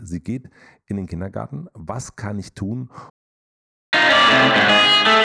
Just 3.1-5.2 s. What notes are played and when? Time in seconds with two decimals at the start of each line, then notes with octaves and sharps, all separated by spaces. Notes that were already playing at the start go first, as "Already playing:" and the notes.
3.94 D#4 F4
4.09 C#4 D5
4.28 A2 C3
4.56 G#2
4.69 G#4
5.07 A3